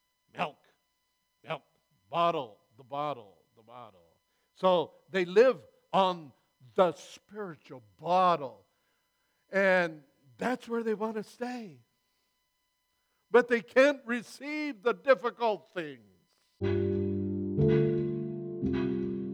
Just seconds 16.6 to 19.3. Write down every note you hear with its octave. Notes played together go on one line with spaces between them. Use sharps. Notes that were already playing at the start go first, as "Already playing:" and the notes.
Already playing: G2 G3 D4 F4
D3 A3 F4
C3 G3 F4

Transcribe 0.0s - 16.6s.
milk, milk, bottle, the bottle, the bottle. So they live on the spiritual bottle. And that's where they want to stay. But they can't receive the difficult things.